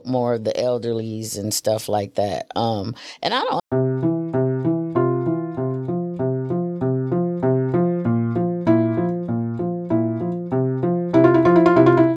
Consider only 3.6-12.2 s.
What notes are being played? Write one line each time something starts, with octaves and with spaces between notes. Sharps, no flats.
C3
E3
C3
E3
C3 F4
E3
C3
F3
C3
F3
C3
F3
C3
F3
A#2
F3
A#2 E4
F3
A#2
F3
A#2 E4
F3
C3
F3
C3 E4
F4
E4
F3 F4
E4
F4
C3 E4
F4
E4